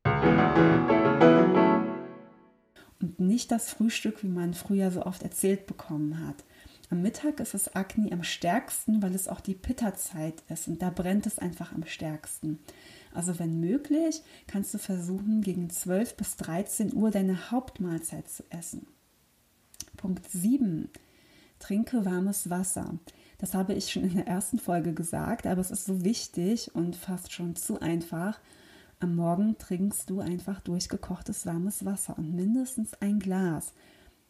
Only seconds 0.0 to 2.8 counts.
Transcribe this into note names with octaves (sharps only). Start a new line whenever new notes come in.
C#2
C#3 E3 G#3 B3
D2
C#3 E3
B2
A3 E4 A4 C#5
C#3
E3 B3 E4 B4
F#3
A3 C#4 E4